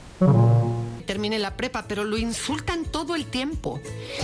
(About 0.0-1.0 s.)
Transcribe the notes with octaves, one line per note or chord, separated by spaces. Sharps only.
F#3
C#3
A#2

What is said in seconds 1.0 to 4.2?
termine la prepa, pero lo insultan todo el tiempo.